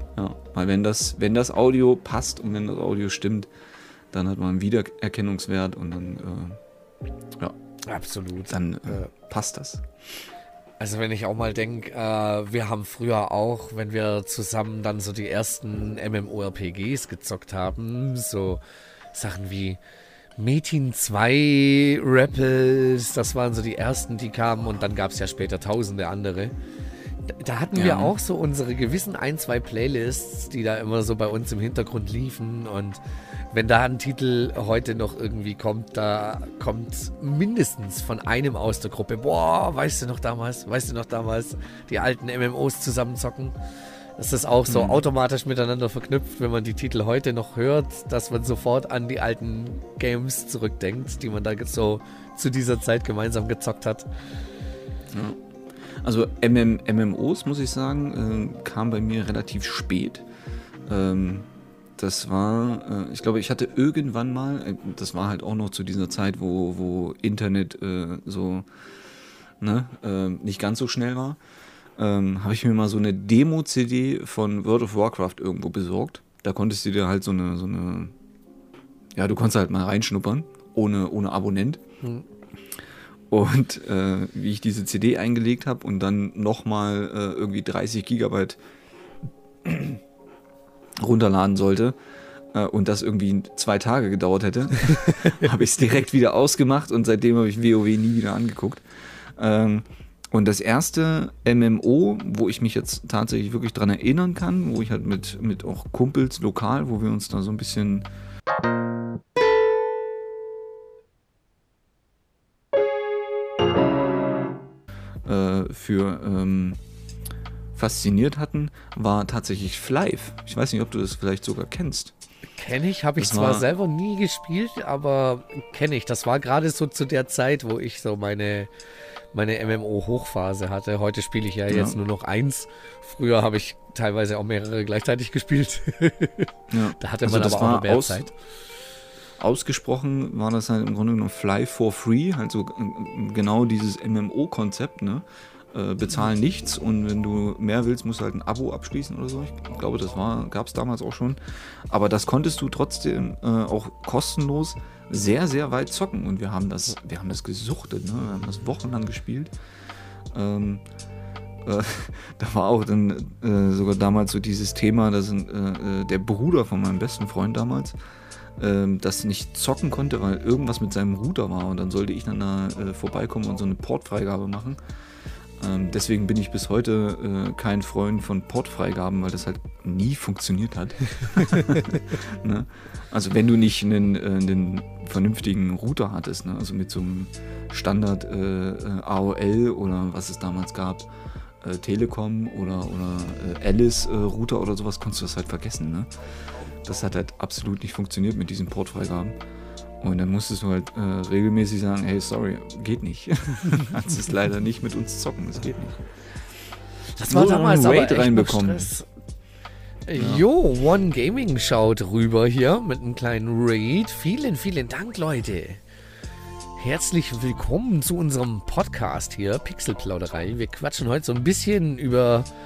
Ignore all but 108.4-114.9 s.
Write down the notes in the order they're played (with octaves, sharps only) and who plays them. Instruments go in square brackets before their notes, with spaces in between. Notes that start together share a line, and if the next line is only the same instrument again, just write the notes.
[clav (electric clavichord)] C5 C#5 D#5 F5 G#5 A5
A#2 A#4 C5 D#5
[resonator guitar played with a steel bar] A4 B4
[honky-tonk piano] G#4 C#5
F2 A#2 G#4 F7
C2 C#3 F#3 E4 D#5 B5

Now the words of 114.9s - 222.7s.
äh, für ähm, fasziniert hatten, war tatsächlich Flive. Ich weiß nicht, ob du das vielleicht sogar kennst. Kenne ich, habe ich das zwar selber nie gespielt, aber kenne ich. Das war gerade so zu der Zeit, wo ich so meine, meine MMO-Hochphase hatte. Heute spiele ich ja, ja, jetzt nur noch eins. Früher habe ich teilweise auch mehrere gleichzeitig gespielt. ja. Da hatte also man aber auch mehr aus, Zeit. Ausgesprochen war das halt im Grunde genommen Fly for Free, also genau dieses MMO-Konzept, ne? Äh, bezahlen nichts und wenn du mehr willst, musst du halt ein Abo abschließen oder so. Ich glaube, das gab es damals auch schon. Aber das konntest du trotzdem äh, auch kostenlos sehr, sehr weit zocken und wir haben das, wir haben das gesuchtet, ne? wir haben das wochenlang gespielt. Ähm, äh, da war auch dann äh, sogar damals so dieses Thema, dass der Bruder von meinem besten Freund damals ähm, das nicht zocken konnte, weil irgendwas mit seinem Router war und dann sollte ich dann da äh, vorbeikommen und so eine Portfreigabe machen. Ähm, deswegen bin ich bis heute äh, kein Freund von Portfreigaben, weil das halt nie funktioniert hat. ne? Also wenn du nicht einen, äh, einen vernünftigen Router hattest, ne? also mit so einem Standard äh, äh AOL oder was es damals gab, äh, Telekom oder, oder Alice-Router oder sowas, konntest du das halt vergessen. Ne? Das hat halt absolut nicht funktioniert mit diesen Portfreigaben. Und dann musstest du halt äh, regelmäßig sagen, hey, sorry, geht nicht. Kannst es leider nicht mit uns zocken, es geht nicht. Das war damals aber echt reinbekommen. Ja. Jo, One Gaming schaut rüber hier mit einem kleinen Raid. Vielen, vielen Dank, Leute. Herzlich willkommen zu unserem Podcast hier, Pixelplauderei. Wir quatschen heute so ein bisschen über